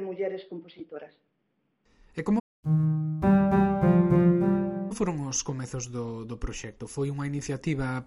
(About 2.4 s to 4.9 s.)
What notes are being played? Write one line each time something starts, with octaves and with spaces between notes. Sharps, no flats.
D#3
G3
G3
F3
F3
G3